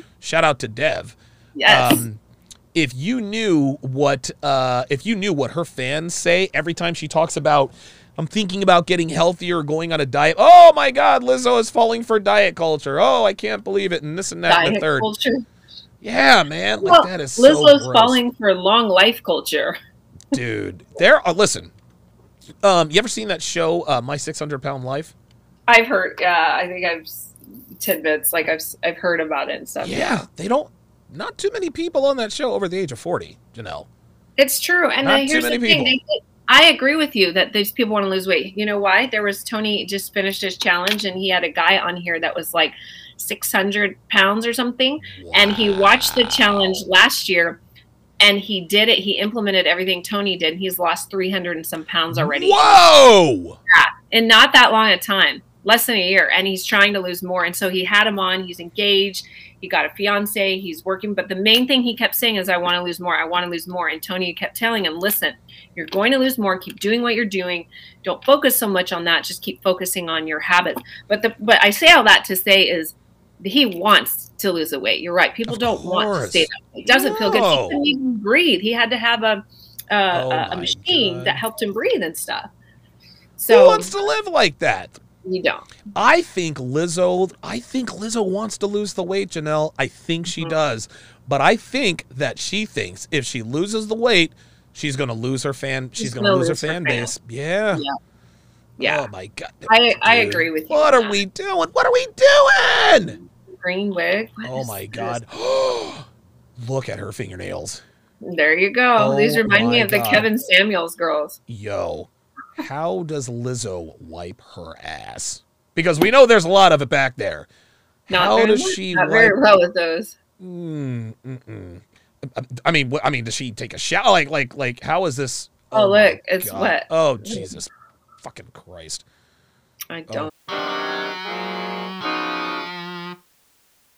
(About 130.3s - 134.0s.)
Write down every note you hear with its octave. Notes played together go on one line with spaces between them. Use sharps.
C3 D#3 F#3 G3 B3 D4
F3
F#3
A#2 F3 G#3
C#3 F3 F#3 B3 D#4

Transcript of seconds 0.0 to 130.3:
Shout out to Dev. yes Um, if you knew what, uh, if you knew what her fans say every time she talks about, I'm thinking about getting healthier, going on a diet. Oh my God, Lizzo is falling for diet culture. Oh, I can't believe it, and this and that and the third. culture Yeah, man, like well, that is so lizzo's gross. falling for long life culture dude. There are listen. Um, you ever seen that show, uh, My Six Hundred Pound Life? i've heard yeah i think i've tidbits like i've i've heard about it and stuff Yeah, they don't. Not too many people on that show over the age of forty. Jennelle. It's true. And Not uh, here's the thing. They, I agree with you that these people want to lose weight. You know why? There was Tony just finished his challenge and he had a guy on here that was like 600 pounds or something. And he watched the challenge last year and he did it. He implemented everything Tony did. He's lost 300 and some pounds already Whoa! Yeah, in not that long a time, less than a year. And he's trying to lose more. And so he had him on. He's engaged. He got a fiance. He's working. But the main thing he kept saying is, I want to lose more. I want to lose more. And Tony kept telling him, listen, you're going to lose more. Keep doing what you're doing. Don't focus so much on that. Just keep focusing on your habits. But the but I say all that to say is he wants to lose the weight. You're right. People Of don't want to course. stay that way. It doesn't feel good. He couldn't even breathe. He had to have a a, Oh a- machine God. that helped him breathe and stuff. So Who wants to live like that? you don't. I think Lizzo. I think Lizzo wants to lose the weight, Jennelle. I think she Mhm. does, but I think that she thinks if she loses the weight, she's going to lose her fan. She's, She's going to gonna lose her lose her fan fan. base. Yeah. Yeah. Yeah. Oh my god. I, I agree with you. What are that. we doing? What are we doing? Green wig. What Oh my god. Look at her fingernails. There you go. Oh These remind me of the Kevin Samuels girls. Yo, how does Lizzo wipe her ass? Because we know there's a lot of it back there. Not how very does she Not wipe? very well with those. Mm, mm-mm. I mean, what, I mean, does she take a shower? Like, like, like, how is this? Oh, my look, it's God. wet. Oh, Jesus, fucking Christ! I Oh don't.